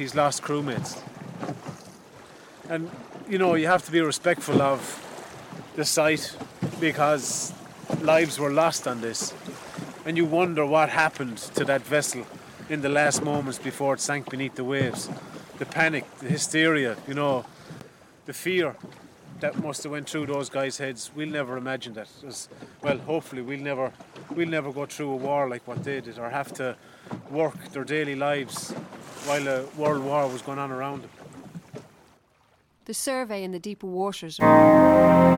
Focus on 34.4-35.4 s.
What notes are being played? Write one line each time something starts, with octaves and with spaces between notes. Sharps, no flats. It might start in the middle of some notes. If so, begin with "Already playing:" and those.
Already playing: A#2 D#3 F3 G#3 A#3 C#4
F2 C3 F3 C4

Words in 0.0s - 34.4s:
his lost crewmates. And you know, you have to be respectful of the site because lives were lost on this. And you wonder what happened to that vessel in the last moments before it sank beneath the waves. The panic, the hysteria, you know, the fear that must have went through those guys' heads. We'll never imagine that. As, well, hopefully we'll never we'll never go through a war like what they did or have to work their daily lives while a world war was going on around them. The survey in the deeper waters